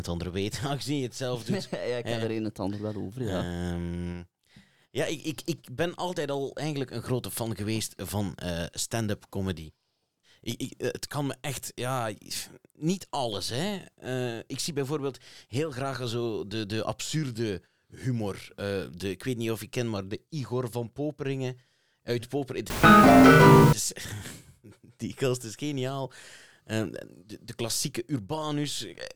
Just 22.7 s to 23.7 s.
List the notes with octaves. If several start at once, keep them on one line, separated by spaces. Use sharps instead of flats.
E3 G#3 A3 D#6 F#6
B1 C4 G4 A4 C#5 D5 F5
C3 D#3 G4 A#4 C5 E6 F#6
A2 C#3 A#3 C#4 G4 B4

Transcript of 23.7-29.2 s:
Is, die gast is geniaal. Eh, de, de klassieke Urbanus, eh,